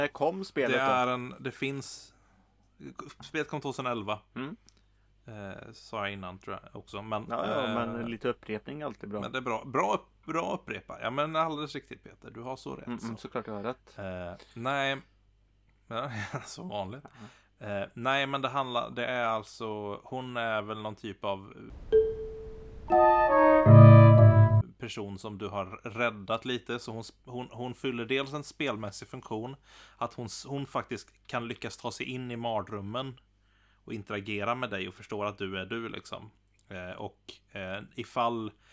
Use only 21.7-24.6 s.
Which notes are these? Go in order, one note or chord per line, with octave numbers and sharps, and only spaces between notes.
A4
F4 D#5 F#5 A5
D#4 C#5
A2 C#3 A3 E4 D5 D#5
G#2 E4 D5 D6